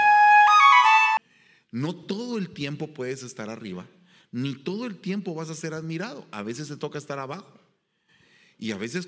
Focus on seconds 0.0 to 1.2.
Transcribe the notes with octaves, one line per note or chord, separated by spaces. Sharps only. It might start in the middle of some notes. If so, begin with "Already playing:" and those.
Already playing: G#5
D#6
C#6
B5
A5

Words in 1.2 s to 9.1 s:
No todo el tiempo puedes estar arriba, ni todo el tiempo vas a ser admirado. A veces te toca estar abajo. Y a veces